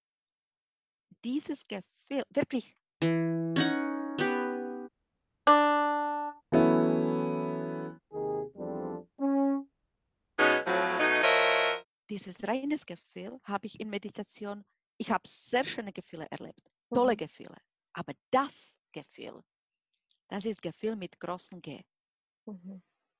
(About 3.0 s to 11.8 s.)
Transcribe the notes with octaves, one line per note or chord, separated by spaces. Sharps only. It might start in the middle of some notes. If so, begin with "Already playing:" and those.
E3
C#4 D#4 F#5
B3 G4
D4
E3 F#3 A3 B3 C#4 E4
D#2 C3 D#3 G#4
E2 F3 G3 C4 D4 A4
C#4
B2 F#3 G#3 B3 C#4 D#4
F2 A2 F3 F#3
B2 F#3 A3 D#4
F3 F#4 A#4 C#5 D#5 E5